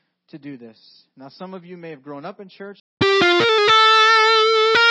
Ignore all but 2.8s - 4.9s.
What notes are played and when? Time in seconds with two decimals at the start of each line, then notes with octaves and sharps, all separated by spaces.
3.02 G4
3.22 F4
3.40 A#4
3.49 A4
3.58 G#4
3.68 A4
4.75 A#4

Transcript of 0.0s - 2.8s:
to do this. Now, some of you may have grown up in church.